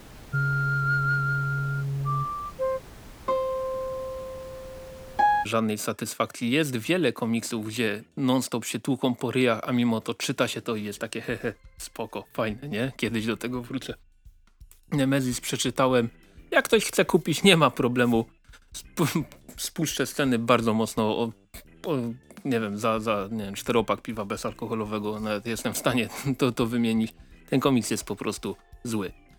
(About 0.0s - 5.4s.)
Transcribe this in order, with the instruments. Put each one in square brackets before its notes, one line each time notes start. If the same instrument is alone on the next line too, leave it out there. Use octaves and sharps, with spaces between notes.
[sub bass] C#3 [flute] F6
[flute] D6
C5
[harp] C5
G#5